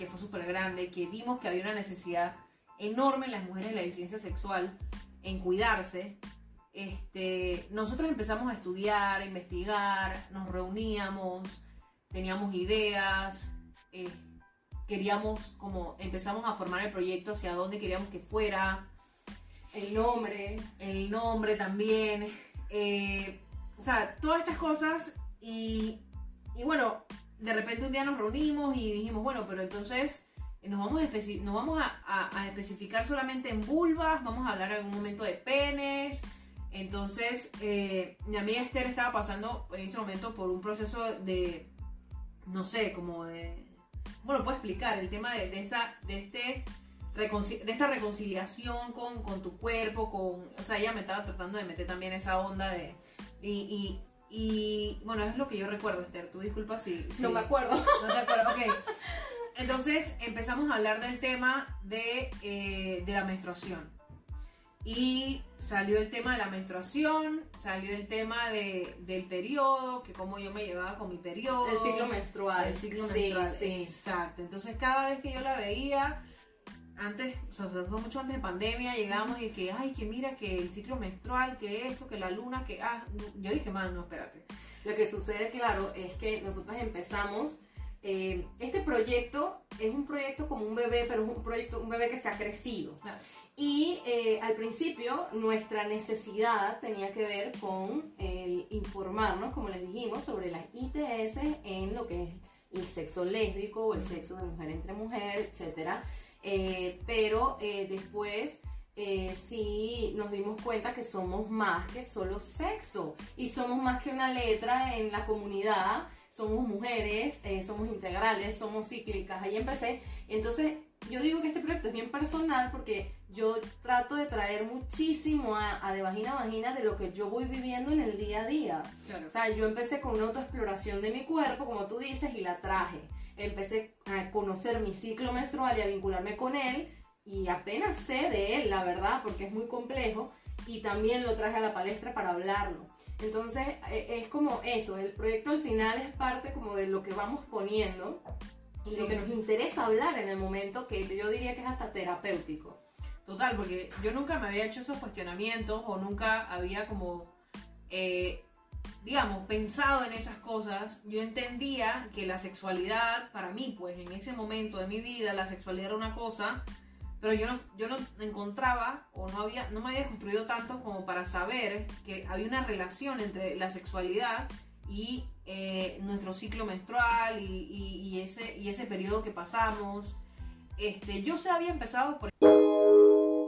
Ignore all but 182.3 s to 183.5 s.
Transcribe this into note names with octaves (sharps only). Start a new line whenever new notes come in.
D#4 G#4 B4 D#5 A5 C6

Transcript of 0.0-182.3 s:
que fue súper grande, que vimos que había una necesidad enorme en las mujeres de la licencia sexual en cuidarse, este, nosotros empezamos a estudiar, a investigar, nos reuníamos, teníamos ideas, eh, queríamos como empezamos a formar el proyecto hacia dónde queríamos que fuera. El nombre. El nombre también. Eh, o sea, todas estas cosas y, bueno, de repente un día nos reunimos y dijimos, bueno, pero entonces nos vamos, a, nos vamos a, especificar solamente en vulvas, vamos a hablar en un momento de penes. Entonces, eh, mi amiga Esther estaba pasando en ese momento por un proceso de, no sé, como de... Bueno, puedo explicar el tema de, de, esta, de, este, de esta reconciliación con, con, tu cuerpo, con... O sea, ella me estaba tratando de meter también esa onda de... y bueno, es lo que yo recuerdo, Esther. Tú disculpa si. no me acuerdo. No te acuerdo, ok. Entonces empezamos a hablar del tema de, eh, de la menstruación. Y salió el tema de la menstruación, salió el tema de, del periodo, que cómo yo me llevaba con mi periodo. El ciclo menstrual. El ciclo menstrual. Sí. Exacto. Entonces cada vez que yo la veía, antes, o sea, mucho antes de pandemia, llegamos y que, ay, que mira, que el ciclo menstrual, que esto, que la luna, que, ah, yo dije, man, no, espérate. Lo que sucede, claro, es que nosotros empezamos, eh, este proyecto es un proyecto como un bebé, pero es un proyecto, un bebé que se ha crecido. Y eh, al principio nuestra necesidad tenía que ver con el informarnos, como les dijimos, sobre las ITS en lo que es el sexo lésbico o el sexo de mujer entre mujer, etcétera eh, pero eh, después eh, sí nos dimos cuenta que somos más que solo sexo. Y somos más que una letra en la comunidad, somos mujeres, somos integrales, somos cíclicas, ahí empecé. Entonces yo digo que este proyecto es bien personal porque yo trato de traer muchísimo a, de vagina a vagina de lo que yo voy viviendo en el día a día. O sea, yo empecé con una autoexploración de mi cuerpo, como tú dices, y la traje empecé a conocer mi ciclo menstrual y a vincularme con él y apenas sé de él, la verdad, porque es muy complejo y también lo traje a la palestra para hablarlo. Entonces e, es como eso, el proyecto al final es parte como de lo que vamos poniendo y lo que nos interesa hablar en el momento que yo diría que es hasta terapéutico. Total, porque yo nunca me había hecho esos cuestionamientos o nunca había como, eh, digamos, pensado en esas cosas. Yo entendía que la sexualidad, para mí, pues en ese momento de mi vida, la sexualidad era una cosa, pero yo no, yo no encontraba o no, había, no me había construido tanto como para saber que había una relación entre la sexualidad y eh, nuestro ciclo menstrual y, ese, y ese periodo que pasamos. Este, yo se había empezado, por